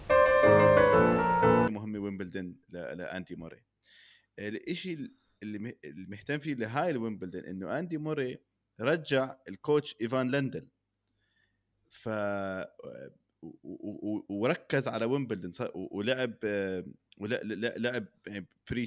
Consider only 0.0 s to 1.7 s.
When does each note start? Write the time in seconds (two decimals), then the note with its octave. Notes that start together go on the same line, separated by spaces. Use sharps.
0.10 C5 D5
0.26 C5 D5
0.43 G#2 D#3 G#3 C5 D5
0.59 C5 D5
0.77 B4 C#5
0.93 A#1 A#2 F3 A4
1.19 A#4
1.42 A#1 A#2 F3 A4 B4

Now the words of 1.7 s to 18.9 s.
مهم ويمبلدون ل- لأندي موري. الشيء اللي مه- اللي مهتم فيه لهاي الويمبلدون إنه أندي موري رجع ال coach إيفان لندل. ف وركز على ويمبلدون صار- و- ولعب آه، لعب pre